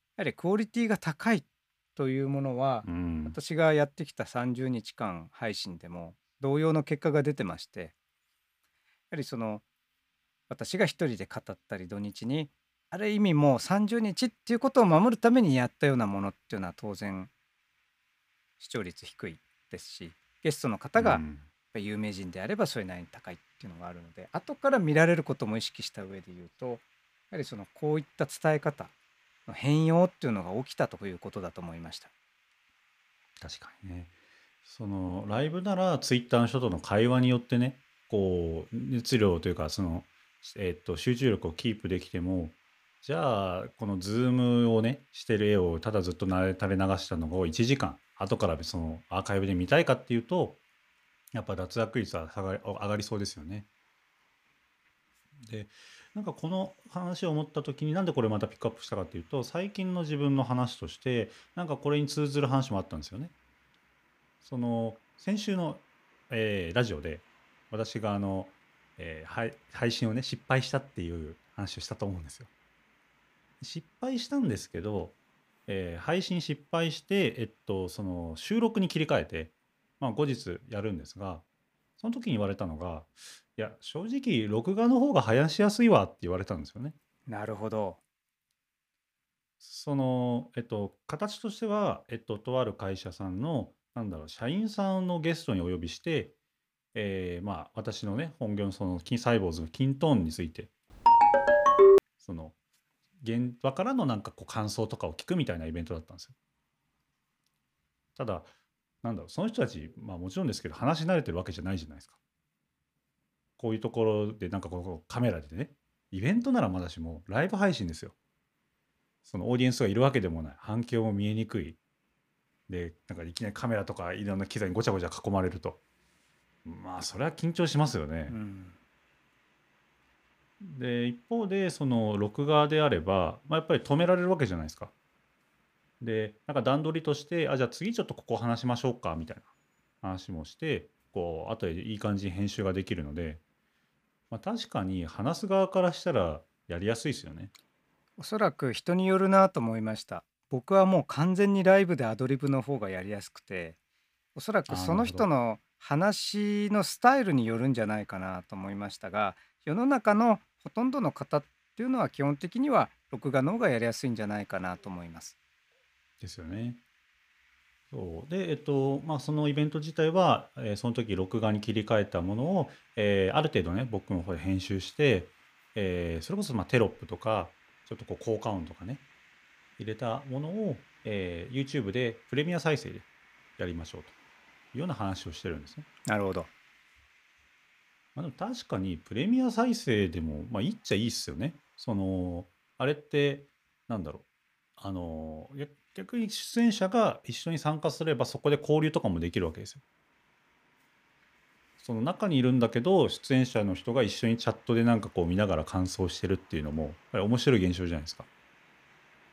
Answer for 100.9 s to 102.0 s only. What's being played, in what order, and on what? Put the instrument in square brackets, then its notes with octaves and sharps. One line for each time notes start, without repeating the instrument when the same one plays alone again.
[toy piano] A#5
G#5
C#5
D5
C#6
G4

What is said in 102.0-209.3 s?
その、現場からのなんかこう感想とかを聞くみたいなイベントだったんですよ。ただ、なんだろう、その人たち、まあもちろんですけど、話し慣れてるわけじゃないじゃないですか。こういうところで、なんかこうカメラでね、イベントならまだしも、ライブ配信ですよ。そのオーディエンスがいるわけでもない反響も見えにくいでなんかいきなりカメラとかいろんな機材にごちゃごちゃ囲まれるとまあそれは緊張しますよねう。ん、で一方でその録画であれば、まあ、やっぱり止められるわけじゃないですか。でなんか段取りとしてあじゃあ次ちょっとここ話しましょうかみたいな話もしてこう後でいい感じに編集ができるのでまあ、確かに話す側からしたらやりやすいですよね。おそらく人によるなと思いました僕はもう完全にライブでアドリブの方がやりやすくておそらくその人の話のスタイルによるんじゃないかなと思いましたが世の中のほとんどの方っていうのは基本的には録画の方がやりやすいんじゃないかなと思います。ですよね。そうで、えっとまあ、そのイベント自体は、えーその時録画に切り替えたものを、えーある程度ね僕の方で編集して、えーそれこそまあテロップとかちょっとこう効果音とかね 入れたものを、えー YouTube でプレミア再生で やりましょうというような話をしてるんですね。なるほど。まあ、でも確かにプレミア再生でも、まあ、いいっちゃいいっすよね。そのあれってなんだろうあのや逆に出演者が一緒に参加すればそこで交流とかもできるわけですよ。その中にいるんだけど出演者の人が一緒にチャットでなんかこう見ながら感想してるっていうのもやっぱり面白い現象じゃないですか。